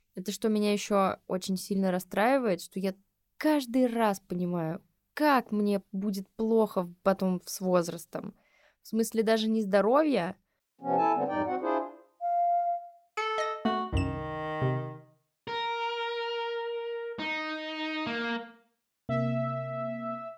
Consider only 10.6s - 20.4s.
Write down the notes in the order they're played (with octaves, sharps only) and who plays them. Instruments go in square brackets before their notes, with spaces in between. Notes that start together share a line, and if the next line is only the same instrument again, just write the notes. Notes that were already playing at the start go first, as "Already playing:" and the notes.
[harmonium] C3 F3 B3 C#4
E4 A4 G#5 A5
D3 G3 B3 C4
F2 G#2 G3 D#4 D5 G5
C4 F#4 F#5
D4 E4 F4 G#4 C5
[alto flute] F5
[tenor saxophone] A4 [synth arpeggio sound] C#7
[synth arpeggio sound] D#5 A#6
[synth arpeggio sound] A3 [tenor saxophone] F#4
[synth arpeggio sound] C2 F#2 E7 [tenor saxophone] D#3
[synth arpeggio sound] C3
[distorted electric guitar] A#4
D#4
A#3
[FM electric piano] C3 A#3 [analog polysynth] E5